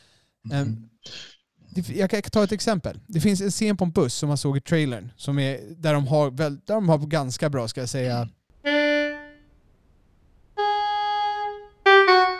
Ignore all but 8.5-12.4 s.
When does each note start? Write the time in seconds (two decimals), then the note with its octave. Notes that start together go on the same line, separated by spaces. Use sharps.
8.66 D4
10.58 G#4
11.86 G4
12.08 F#4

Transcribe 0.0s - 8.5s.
Mm. Det- Jag kan ta ett exempel. Det finns en scen på en buss som man såg i trailern som är, där, de har där de har ganska bra, ska jag säga,